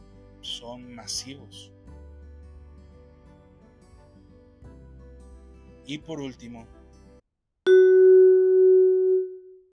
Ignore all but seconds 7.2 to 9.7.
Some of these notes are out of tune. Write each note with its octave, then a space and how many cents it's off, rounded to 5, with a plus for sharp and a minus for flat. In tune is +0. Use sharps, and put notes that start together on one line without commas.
F#4 +15